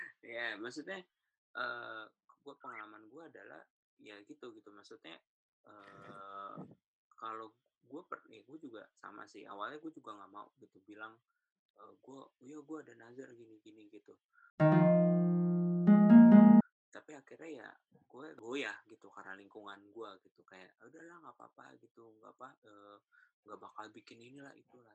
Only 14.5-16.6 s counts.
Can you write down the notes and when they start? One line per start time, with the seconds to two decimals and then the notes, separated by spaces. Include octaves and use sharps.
14.60 D#3
14.72 F3
15.87 G#3
16.09 A#3
16.31 G#3